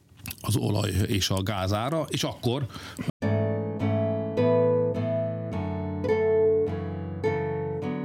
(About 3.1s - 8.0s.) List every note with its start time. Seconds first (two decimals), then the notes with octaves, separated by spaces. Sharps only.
3.22 G#2 E3 A3 C#4 D5
3.79 G#2 E3 A3 C#4
4.37 A2 E3 B3 B4
4.94 A2 E3 B3
5.52 F#2 D3 A3
6.04 B4
6.08 F#2 D3 A3 A4
6.66 F#2 C#3 E3
7.24 F#2 C#3 E3 A4
7.82 D3 F#3 B3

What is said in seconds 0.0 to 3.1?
az olaj és a gázára, és akkor